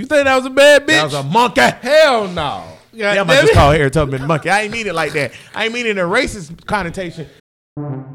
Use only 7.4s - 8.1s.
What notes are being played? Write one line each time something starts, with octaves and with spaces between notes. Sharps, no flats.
D3
C3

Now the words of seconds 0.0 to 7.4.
You think that was a bad bitch? That was a monkey. Hell no. Yeah, I God might damn just call Harry Tubman monkey. I ain't mean it like that. I ain't mean it in a racist connotation.